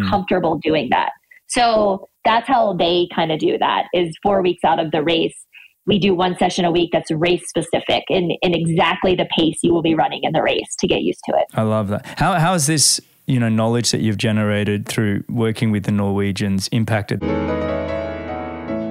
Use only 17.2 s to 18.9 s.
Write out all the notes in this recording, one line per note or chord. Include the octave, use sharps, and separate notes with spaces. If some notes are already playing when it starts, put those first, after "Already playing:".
Already playing: E2 D#3 G#3 G#4 B4
A4 C#5
B4 D#5
D#5
C#5 E5
C#5 E5
D#5 F#5
A2 E3 A3 C#5 E5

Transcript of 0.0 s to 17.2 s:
mm. comfortable doing that. So that's how they kind of do that is four weeks out of the race. We do one session a week that's race specific and in exactly the pace you will be running in the race to get used to it. I love that. How, how is this you know knowledge that you've generated through working with the Norwegians impacted